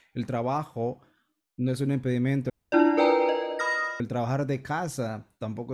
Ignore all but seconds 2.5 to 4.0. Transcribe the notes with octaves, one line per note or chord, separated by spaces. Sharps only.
D4 E4 F4 D5
A#4 B4 D5 G5 G#5 A#5
D#5
B5 D#6 F6 A#6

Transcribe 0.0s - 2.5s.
el trabajo no es un impedimento,